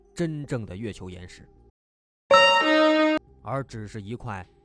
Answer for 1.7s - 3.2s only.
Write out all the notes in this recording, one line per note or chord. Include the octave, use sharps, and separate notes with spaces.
C#5 A#5 E6
D#4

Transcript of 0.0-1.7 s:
真正的月球岩石，